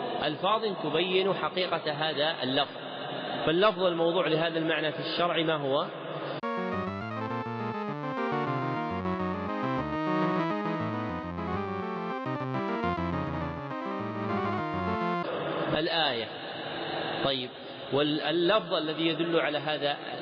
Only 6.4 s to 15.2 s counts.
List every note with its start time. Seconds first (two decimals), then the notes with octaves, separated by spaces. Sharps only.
6.43 A#3 C#5
6.57 F#3
6.72 G2 D#5
6.87 G2 E5
7.01 A2 F5
7.11 D#5
7.16 C4 A4
7.30 A#2 A4
7.45 A#2
7.59 G#3
7.74 G#3
7.88 D3
8.03 C4
8.17 A#3 G4
8.32 D3 F#4
8.47 C3 F4
8.62 D#3
8.76 A#3
8.90 F#2
9.05 F#3 E4
9.19 F#2 D#4
9.33 G#3 D4
9.48 C4 D#4
9.63 C3 E4
9.77 D2 D#4
9.92 D#3
10.07 F#3
10.22 E3
10.36 E3 E4
10.50 G#3 D#4
10.65 E3 D#4
10.80 A2
10.94 B3
11.09 F2
11.23 F2
11.37 G#3 E4
11.47 F#4
11.53 G2 G4
11.67 F#3
11.82 A3
11.96 F3
12.10 C4
12.26 C3 D#4
12.35 D4
12.40 C3
12.54 G3 E4
12.68 A#3
12.83 F2 F4
12.97 F2 E4
13.13 C#3 D#4
13.27 E2
13.33 D#4
13.41 C#3 D4
13.56 C#3
13.70 C4 D#4
13.81 G3 E4
13.91 D#4
13.99 A2
14.15 G3
14.29 G#2 F4
14.37 F#4
14.44 G#2 F4
14.52 F#4
14.58 D#3 F4
14.73 F#2
14.87 A3
15.01 F3